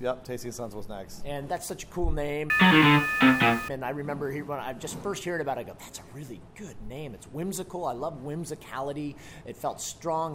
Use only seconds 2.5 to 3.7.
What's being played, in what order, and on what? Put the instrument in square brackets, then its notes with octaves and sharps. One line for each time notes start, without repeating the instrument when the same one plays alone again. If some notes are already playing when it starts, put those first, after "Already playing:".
Already playing: [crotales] D#6 A6 D#7
[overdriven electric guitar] F#3
D#3
D3
C3
A#2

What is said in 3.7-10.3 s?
And I remember he, when I just first heard about it, I go, that's a really good name. It's whimsical. I love whimsicality. It felt strong.